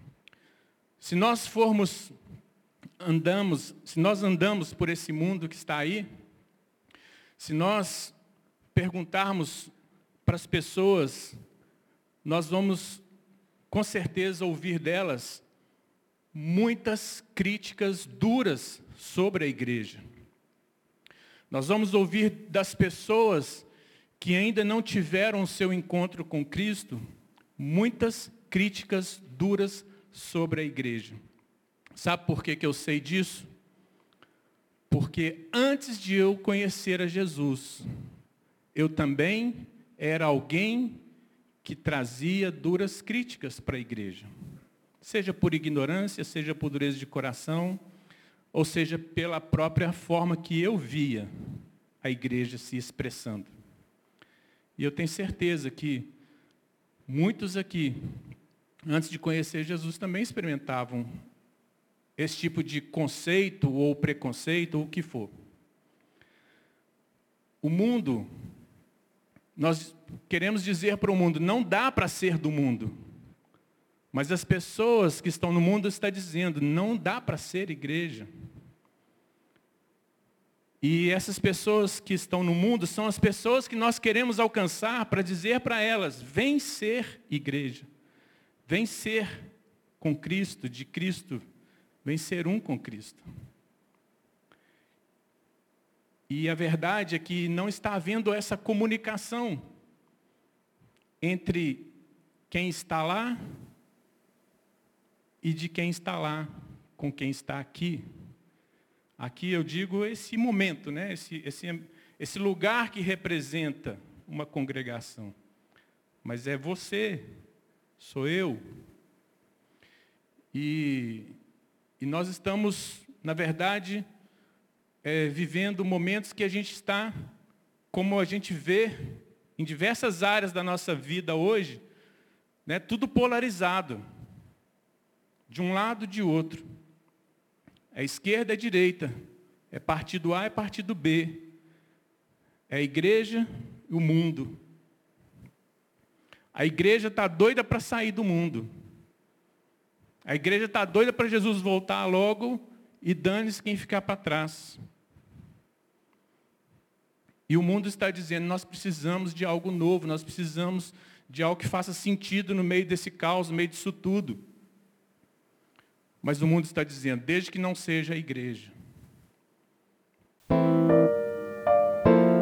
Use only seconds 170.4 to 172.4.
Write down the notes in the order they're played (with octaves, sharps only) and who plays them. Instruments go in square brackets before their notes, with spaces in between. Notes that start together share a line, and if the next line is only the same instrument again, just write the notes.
[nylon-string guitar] E3 A3 C4 E4
[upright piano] A#4 D5
D5 F5
[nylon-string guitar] F3 A#3 E4 A4 [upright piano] C5 E5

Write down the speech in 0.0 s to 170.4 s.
Se nós formos andamos, se nós andamos por esse mundo que está aí, se nós perguntarmos para as pessoas, nós vamos com certeza ouvir delas muitas críticas duras sobre a igreja. Nós vamos ouvir das pessoas que ainda não tiveram o seu encontro com Cristo, muitas críticas duras sobre a igreja. Sabe por que, que eu sei disso? Porque antes de eu conhecer a Jesus, eu também era alguém que trazia duras críticas para a igreja. Seja por ignorância, seja por dureza de coração, ou seja pela própria forma que eu via a igreja se expressando. E eu tenho certeza que muitos aqui, antes de conhecer Jesus, também experimentavam esse tipo de conceito ou preconceito ou o que for. O mundo, nós queremos dizer para o mundo, não dá para ser do mundo. Mas as pessoas que estão no mundo estão dizendo, não dá para ser igreja. E essas pessoas que estão no mundo são as pessoas que nós queremos alcançar para dizer para elas, vem ser igreja. Vem ser com Cristo, de Cristo, vem ser um com Cristo. E a verdade é que não está havendo essa comunicação entre quem está lá e de quem está lá com quem está aqui. Aqui eu digo esse momento, né? esse, esse, esse lugar que representa uma congregação. Mas é você, sou eu. E, e nós estamos, na verdade, é, vivendo momentos que a gente está, como a gente vê em diversas áreas da nossa vida hoje, né, tudo polarizado de um lado de outro. É esquerda e direita. É partido A e partido B. É a igreja e o mundo. A igreja está doida para sair do mundo. A igreja está doida para Jesus voltar logo e dane-se quem ficar para trás. E o mundo está dizendo, nós precisamos de algo novo, nós precisamos de algo que faça sentido no meio desse caos, no meio disso tudo. Mas o mundo está dizendo, desde que não seja a igreja.